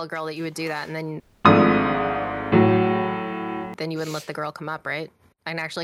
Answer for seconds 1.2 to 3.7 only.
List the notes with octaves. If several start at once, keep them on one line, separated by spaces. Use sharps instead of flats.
G#1 G#2 F3 A3 D4 D#6
A2 F#3